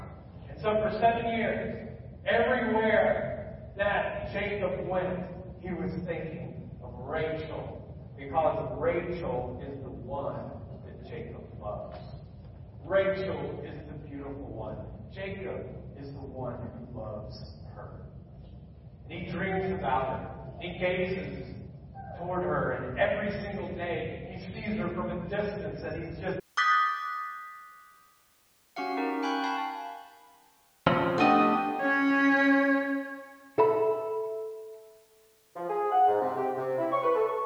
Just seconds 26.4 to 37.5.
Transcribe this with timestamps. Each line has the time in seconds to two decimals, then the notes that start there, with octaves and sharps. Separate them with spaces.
26.57 D6 D#6 F#6 G6 A6 B6
28.76 C#4 F#4 G4 F5 F#5
28.97 C#4 D#4 A#4
29.23 G5 G#5 B5 C#6 F#6 G6
29.44 F5 G#5 A5 B5
30.87 F3 C4 C#4
31.18 A3 B3 D4 G4 D#5
31.80 C#4 C#5
33.58 A4 E5 B5
35.56 F3
35.69 G#4
35.91 F#5
36.08 G#2
36.21 C3
36.37 G4
36.57 C3
36.78 E4
36.92 C#6
37.04 B4
37.16 A4
37.27 C#6